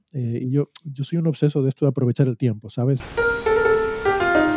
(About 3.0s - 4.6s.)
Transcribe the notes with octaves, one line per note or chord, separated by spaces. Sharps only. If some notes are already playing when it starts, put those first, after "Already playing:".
A#4
A4
A#4
A4
G4
F4
D#4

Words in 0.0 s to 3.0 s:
Eh, y yo, yo soy un obseso de esto de aprovechar el tiempo, ¿sabes?